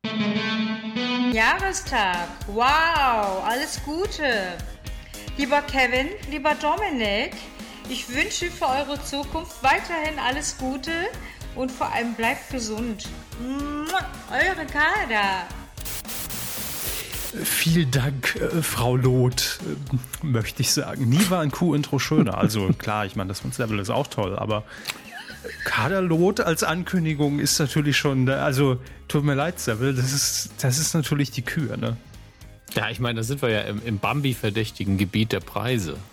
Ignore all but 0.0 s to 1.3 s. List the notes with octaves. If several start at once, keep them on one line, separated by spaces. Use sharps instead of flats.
A3
G#3
A3
B3